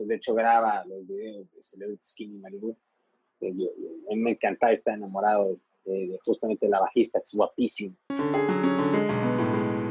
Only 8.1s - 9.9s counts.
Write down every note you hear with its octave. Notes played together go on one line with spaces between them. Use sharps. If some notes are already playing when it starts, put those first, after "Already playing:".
Already playing: C#4
D3
G#4
F#3
C#4
D3
G#3
B1
B3
A2
G#3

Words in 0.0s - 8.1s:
De hecho, graba los videos de Celebrity Skin y Malibu. Eh, a mí me encanta, está enamorado de, justamente la bajista, que es guapísimo.